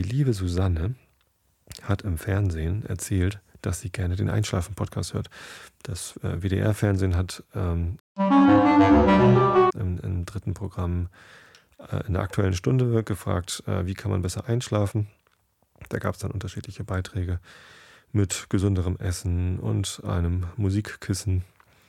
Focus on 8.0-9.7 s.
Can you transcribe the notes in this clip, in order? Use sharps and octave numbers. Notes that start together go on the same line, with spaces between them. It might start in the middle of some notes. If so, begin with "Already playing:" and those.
G3
C#4
G#2
D4
G2
D2
G3
B2
G4
F#4